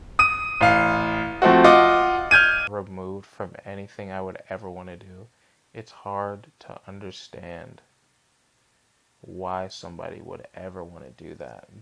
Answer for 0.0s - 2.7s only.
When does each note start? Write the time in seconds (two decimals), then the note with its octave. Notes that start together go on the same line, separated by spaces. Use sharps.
0.19 D#6 D#7
0.61 A1 F5
1.42 F3 A3 C4 F#4
1.64 F4 D#5 F#5 D6
2.31 F6 G6 G#6 D#7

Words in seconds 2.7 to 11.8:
removed from anything I would ever want to do. It's hard to understand why somebody would ever want to do that.